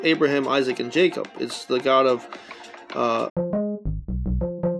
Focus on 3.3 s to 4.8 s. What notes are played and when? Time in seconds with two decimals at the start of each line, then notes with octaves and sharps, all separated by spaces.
3.37 F3
3.53 G#3
3.86 G#1
4.08 B1
4.26 B1
4.41 F3
4.63 F3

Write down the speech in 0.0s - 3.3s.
Abraham, Isaac, and Jacob. It's the God of uh,